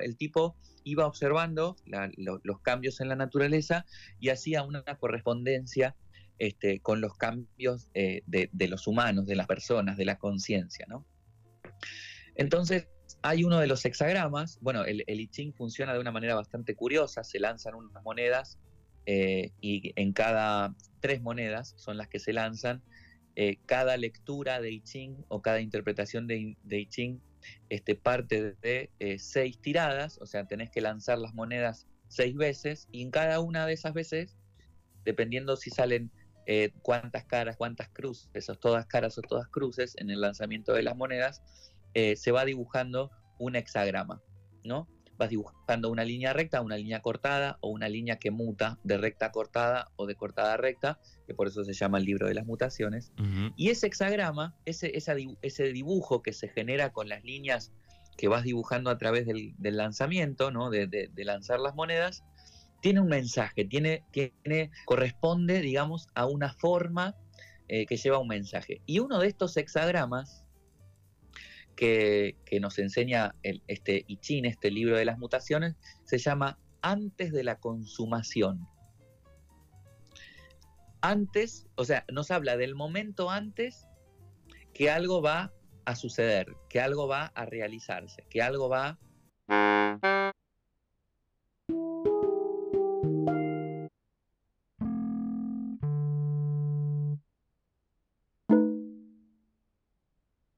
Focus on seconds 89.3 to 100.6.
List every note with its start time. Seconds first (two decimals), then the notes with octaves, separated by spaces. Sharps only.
89.50 G#2
90.03 G3
91.69 E4
92.05 G#4
92.23 G4
92.73 G4
93.03 D#3
93.27 F5
94.81 A3 B3 C4
95.83 D3
98.49 A3 D#4 B4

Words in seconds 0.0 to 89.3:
El tipo iba observando los cambios en la naturaleza y hacía una correspondencia este, con los cambios eh, de, los humanos, de las personas, de la conciencia, ¿no? Entonces, hay uno de los hexagramas, bueno, el, el funciona de una manera bastante curiosa, se lanzan unas monedas eh, y en cada tres monedas son las que se lanzan. Eh, cada lectura de I Ching o cada interpretación de, de I Ching este, parte de eh, seis tiradas, o sea, tenés que lanzar las monedas seis veces y en cada una de esas veces, dependiendo si salen cuántas caras, cuántas cruces, o todas caras o todas cruces en el lanzamiento de las monedas, se va dibujando un hexagrama, ¿no? Vas dibujando una línea recta, una línea cortada o una línea que muta de recta a cortada o de cortada a recta, que por eso se llama el libro de las mutaciones. Y ese hexagrama, ese, ese dibujo que se genera con las líneas que vas dibujando a través del, lanzamiento, ¿no? De, lanzar las monedas, tiene un mensaje, tiene, tiene, corresponde, digamos, a una forma eh, que lleva un mensaje. Y uno de estos hexagramas que, nos enseña el, este I Ching, este libro de las mutaciones, se llama Antes de la consumación. Antes, o sea, nos habla del momento antes que algo va a suceder, que algo va a realizarse, que algo va